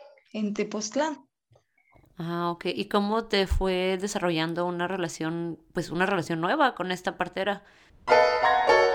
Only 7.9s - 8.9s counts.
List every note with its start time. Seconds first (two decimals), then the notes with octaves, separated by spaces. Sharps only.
8.08 A4 B4 D#5 F5 A5 B5
8.42 F5 F#5 A#5 C6 G#6 A#6
8.66 F#4 A4 A#4 C#5 D#5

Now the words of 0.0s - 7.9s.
en Tepoztlán. Ah, ok. ¿Y cómo te fue desarrollando una relación, pues una relación nueva con esta partera?